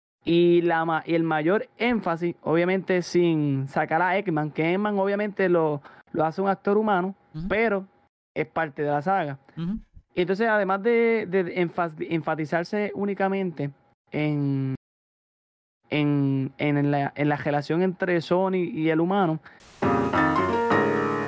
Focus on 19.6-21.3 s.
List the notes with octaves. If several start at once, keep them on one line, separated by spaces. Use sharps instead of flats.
F2 A#2 C#3 G3
F2 D#3 A6
F#2 F4 C6
A#3 A#4
A1 D3 G#3 A#4 A#6